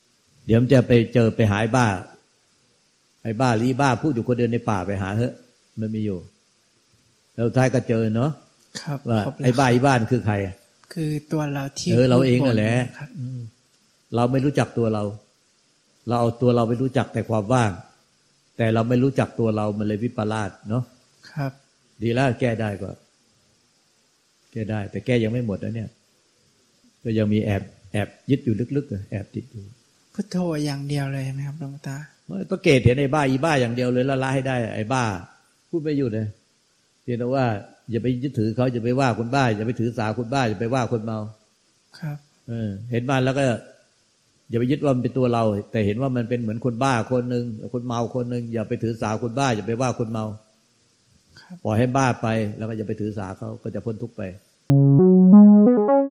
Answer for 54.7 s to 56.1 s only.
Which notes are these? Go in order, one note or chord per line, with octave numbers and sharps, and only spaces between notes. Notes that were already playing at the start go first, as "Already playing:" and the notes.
Already playing: C#3
F#3
G#3
B3
G#3
C#4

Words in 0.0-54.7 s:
เดี๋ยวมันจะไปเจอไปหาไอ้บ้าไอ้บ้าลีบ้าพูดอยู่คนเดียวในป่าไปหาเถอะมันมีอยู่แล้วท้ายก็เจอเนาะครับว่าครบแล้วไอ้บ้าอีบ้านคือใครคือตัวเราที่เออเราเองนั่นแหละพูดบ่ครับอืมเราไม่รู้จักตัวเราเราเอาตัวเราไปรู้จักแต่ความว่างแต่เราไม่รู้จักตัวเรามันเลยวิปลาสเนาะครับดีแล้วแก้ได้ก็แก้ได้ แต่แก้ยังไม่หมดนะเนี่ยก็ยังมีแอบแอบยึดอยู่ลึกๆอะแอบติดอยู่พุทโธอย่างเดียวเลยไหมครับหลวงตาก็เกตเห็นไอ้บ้าอีบ้าอย่างเดียวเลยละละให้ได้ไอ้บ้าพูดไม่หยุดเลยเพียงแต่ว่าอย่าไปยึดถือเขาอย่าไปว่าคนบ้า อย่าไปถือสาคนบ้าอย่าไปว่าคนเมาครับ เออ เห็นมันแล้วก็อย่าไปยึดว่ามันเป็นตัวเรา แต่เห็นว่ามันเป็นเหมือนคนบ้าคนหนึ่งคนเมาคนหนึ่งอย่าไปถือสาคนบ้า อย่าไปว่าคนเมาครับปล่อยให้บ้าไปแล้วก็อย่าไปถือสาเขาก็จะพ้นทุกข์ไป